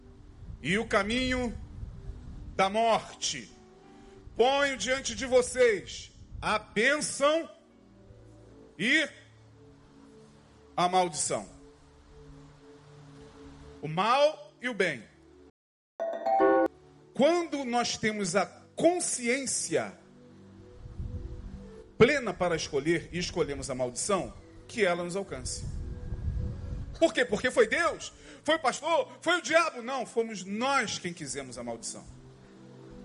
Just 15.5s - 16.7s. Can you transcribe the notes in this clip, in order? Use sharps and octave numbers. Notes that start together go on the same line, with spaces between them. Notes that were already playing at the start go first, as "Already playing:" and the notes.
E5
E5
E5 G5
E4 G4 C5 E5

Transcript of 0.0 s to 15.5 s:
e o caminho da morte. Ponho diante de vocês a bênção e a maldição. O mal e o bem.